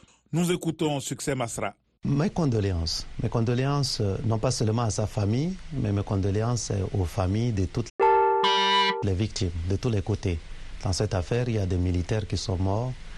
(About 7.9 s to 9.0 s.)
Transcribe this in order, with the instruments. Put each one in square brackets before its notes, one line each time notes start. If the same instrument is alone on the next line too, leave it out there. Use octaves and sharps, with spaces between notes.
[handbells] G4 A#4 A5
[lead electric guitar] G3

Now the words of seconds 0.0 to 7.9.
Nous écoutons Succès Masra. Mes condoléances. Mes condoléances, non pas seulement à sa famille, mais mes condoléances aux familles de toutes